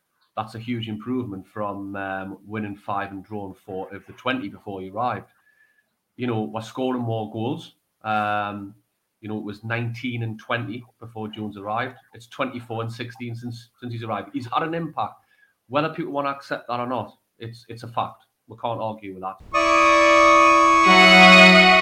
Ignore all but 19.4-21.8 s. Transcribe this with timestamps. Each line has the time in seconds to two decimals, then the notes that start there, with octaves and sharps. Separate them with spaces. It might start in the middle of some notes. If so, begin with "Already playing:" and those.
19.54 E4 D5 C#6 D#6
20.86 F#3 F#4 E5 F#5 D#6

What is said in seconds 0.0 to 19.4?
That's a huge improvement from um, winning five and drawn four of the twenty before he arrived. You know, we're scoring more goals. Um, you know, it was 19 and 20 before Jones arrived. It's 24 and 16 since since he's arrived. He's had an impact. Whether people want to accept that or not, it's it's a fact. We can't argue with that.